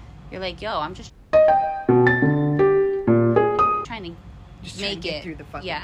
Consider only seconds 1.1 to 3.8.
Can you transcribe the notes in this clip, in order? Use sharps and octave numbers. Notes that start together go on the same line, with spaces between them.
D#5
G5
B2
A6
D3
G4
A#2
G#4
D#6